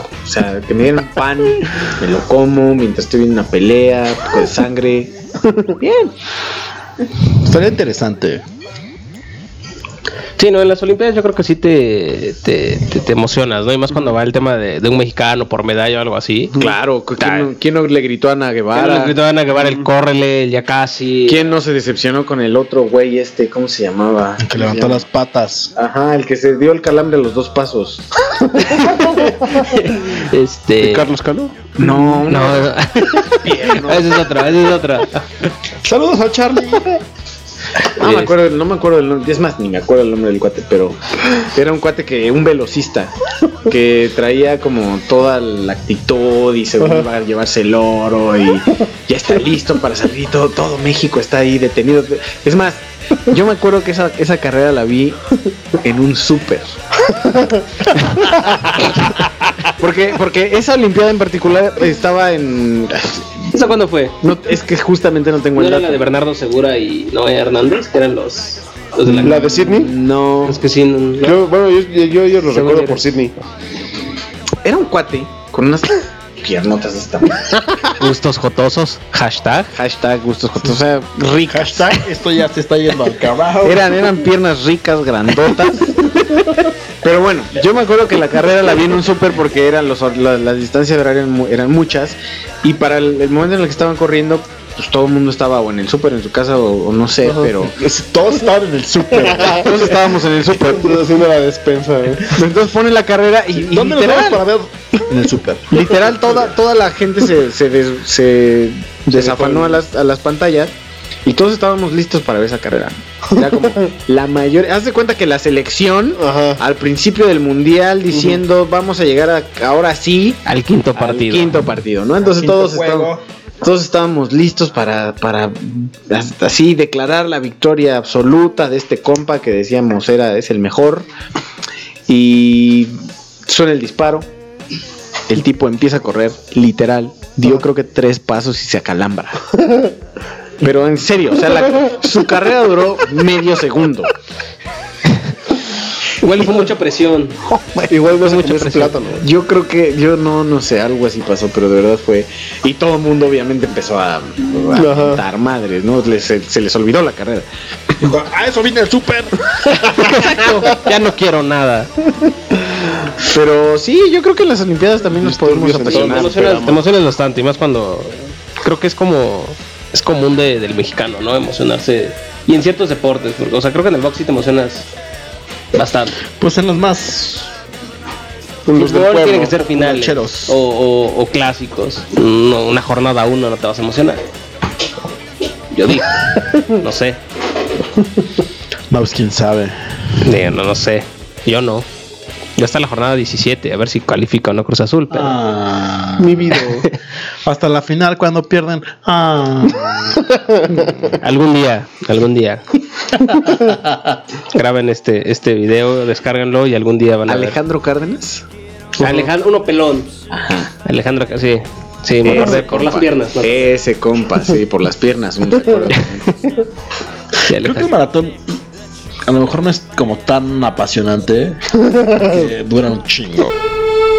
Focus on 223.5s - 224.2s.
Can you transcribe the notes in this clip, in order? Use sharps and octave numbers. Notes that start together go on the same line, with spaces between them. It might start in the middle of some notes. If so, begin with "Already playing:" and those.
Already playing: A4
A4